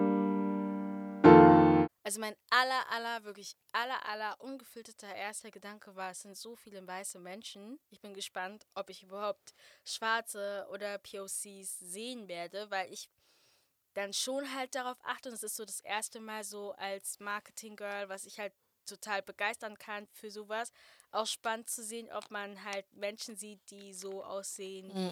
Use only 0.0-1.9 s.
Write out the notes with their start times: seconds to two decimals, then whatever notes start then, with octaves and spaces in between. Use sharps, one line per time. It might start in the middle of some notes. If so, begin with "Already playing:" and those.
Already playing: G3 A#3 D4
1.24 F2 D#3 A#3 F4 A4